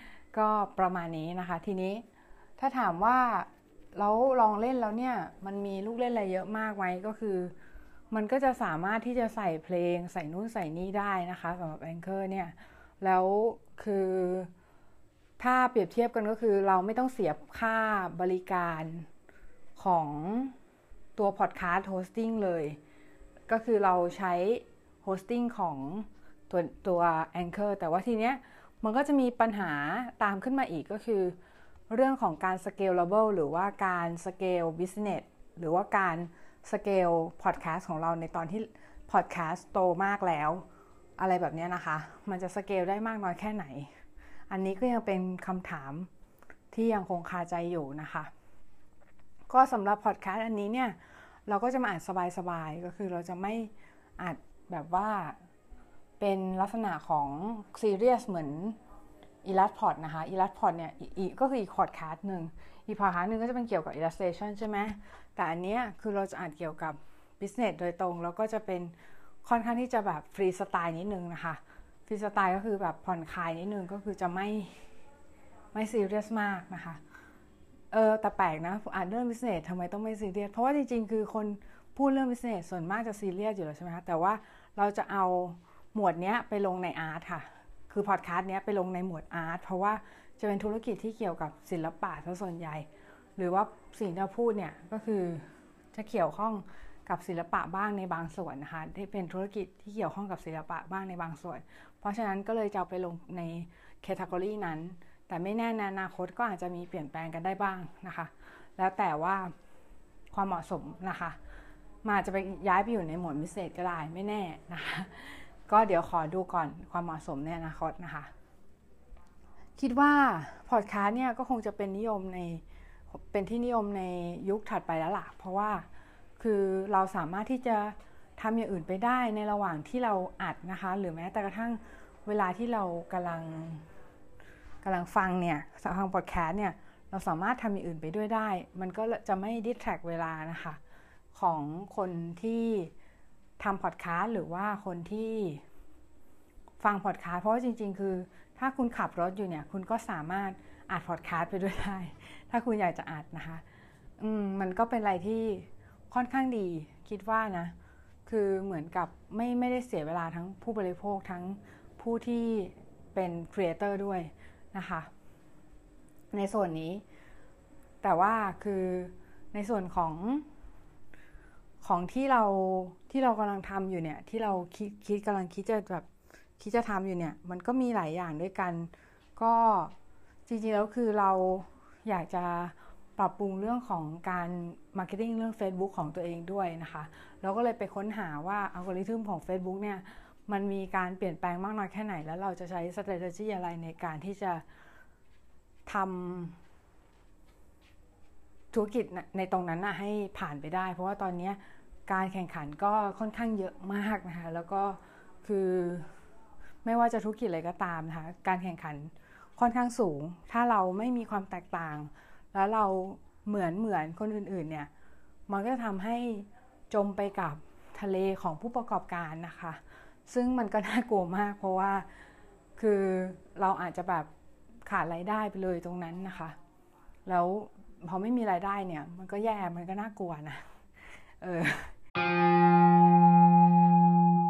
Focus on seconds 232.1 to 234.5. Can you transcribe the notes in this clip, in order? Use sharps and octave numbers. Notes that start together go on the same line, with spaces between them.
F3 G#5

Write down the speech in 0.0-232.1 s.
ก็ประมาณนี้นะคะ ทีนี้ถ้าถามว่าแล้วลองเล่นแล้วเนี่ย มันมีลูกเล่นอะไรเยอะมากไหมก็คือ มันก็จะสามารถที่จะใส่เพลงใส่นู่นใส่นี่ได้นะคะสำหรับ Anchor เนี่ย แล้วคือถ้าเปรียบเทียบกันก็คือเราไม่ต้องเสียค่าบริการของ ตัวพอดแคสต์ hosting เลย ก็คือเราใช้ hosting ของ ตัวตัว Anchor แต่ว่าทีเนี้ย มันก็จะมีปัญหาตามขึ้นมาอีกก็คือ เรื่องของการ scalable หรือว่าการ scale business หรือว่าการสเกลพอดแคสต์ของเราในตอนที่พอดแคสต์โตมากแล้วอะไรแบบนี้นะคะมันจะสเกลได้มากน้อยแค่ไหนอันนี้ก็ยังเป็นคำถามที่ยังคงคาใจอยู่นะคะก็สำหรับพอดแคสต์อันนี้เนี่ยเราก็จะมาอ่านสบายๆ ก็คือเราจะไม่อ่านแบบว่าเป็นลักษณะของซีเรียสเหมือนอีลัสพอดนะคะอีลัสพอดเนี่ยอีก็คืออีกพอดแคสต์หนึ่ง อีกพอดแคสต์หนึ่งก็จะเป็นเกี่ยวกับ illustration ใช่ไหม แต่อันเนี้ยคือเราจะอ่านเกี่ยวกับ business โดยตรง แล้วก็จะเป็น ค่อนข้างที่จะแบบฟรีสไตล์นิดนึงนะคะฟรีสไตล์ก็คือแบบผ่อนคลายนิดนึงก็คือจะไม่ไม่ซีเรียสมากนะคะ เออแต่แปลกนะอ่านเรื่อง business ทำไมต้องไม่ซีเรียสเพราะว่าจริงๆ คือคน พูดเรื่อง business ส่วนมากจะซีเรียสอยู่แล้วใช่ไหมคะแต่ว่า เราจะเอา หมวดเนี้ยไปลงใน art ค่ะ คือพอดแคสต์เนี้ยไปลงในหมวด art เพราะว่า จะเป็นธุรกิจที่เกี่ยวกับศิลปะซะส่วนใหญ่หรือว่าสิ่งที่พูดเนี่ยก็คือจะเกี่ยวข้องกับศิลปะบ้างในบางส่วนนะคะที่เป็นธุรกิจที่เกี่ยวข้องกับศิลปะบ้างในบางส่วนเพราะฉะนั้นก็เลยจะไปลงในแคตตากรีนั้นแต่ไม่แน่ในอนาคตก็อาจจะมีเปลี่ยนแปลงกันได้บ้างนะคะแล้วแต่ว่าความเหมาะสมนะคะมาจะไปย้ายไปอยู่ในหมวดพิเศษก็ได้ไม่แน่นะคะก็เดี๋ยวขอดูก่อนความเหมาะสมในอนาคตนะคะคิดว่าพอดแคสต์เนี่ยก็คงจะเป็นนิยมในเป็นที่นิยมในยุคถัดไปแล้วล่ะ เพราะว่าคือเราสามารถที่จะทำอย่างอื่นไปได้ในระหว่างที่เราอัดนะคะ หรือแม้แต่กระทั่งเวลาที่เรากำลังกำลังฟังเนี่ยฟังพอดแคสต์เนี่ยเราสามารถทำอย่างอื่นไปด้วยได้มันก็จะไม่ดิสแทรกเวลานะคะของคนที่ทำพอดแคสต์หรือว่าคนที่ฟังพอดแคสต์เพราะว่าจริง ๆ คือถ้าคุณขับรถอยู่เนี่ย คุณก็สามารถอัดพอดแคสต์ไปด้วยได้ถ้าคุณอยากจะอัดนะคะอืมมันก็เป็นอะไรที่ค่อนข้างดีคิดว่านะคือเหมือนกับไม่ไม่ได้เสียเวลาทั้งผู้บริโภคทั้งผู้ที่เป็นครีเอเตอร์ด้วยนะคะในส่วนนี้แต่ว่าคือในส่วนของของที่เราที่เรากำลังทำอยู่เนี่ย ที่เราคิดคิดกำลังคิดจะแบบคิดจะทำอยู่เนี่ย มันก็มีหลายอย่างด้วยกันก็จริงๆแล้วคือเราอยากจะปรับปรุงเรื่องของการ marketing เรื่อง Facebook ของตัวเองด้วยนะคะ เราก็เลยไปค้นหาว่าอัลกอริทึมของ Facebook เนี่ย มันมีการเปลี่ยนแปลงมากน้อยแค่ไหน แล้วเราจะใช้ strategy อะไรในการที่จะ ทำธุรกิจในตรงนั้นนะให้ผ่านไปได้ เพราะว่าตอนนี้การแข่งขันก็ค่อนข้างเยอะมากนะคะแล้วก็คือไม่ว่าจะธุรกิจอะไรก็ตามนะคะการแข่งขันค่อนข้างสูง ถ้าเราไม่มีความแตกต่างแล้วเราเหมือนเหมือนคนอื่นๆเนี่ยมันก็จะทำให้จมไปกับทะเลของผู้ประกอบการนะคะซึ่งมันก็น่ากลัวมาก เพราะว่าคือเราอาจจะแบบขาดรายได้ไปเลยตรงนั้นนะคะแล้วพอไม่มีรายได้เนี่ย มันก็แย่มันก็น่ากลัวนะเออ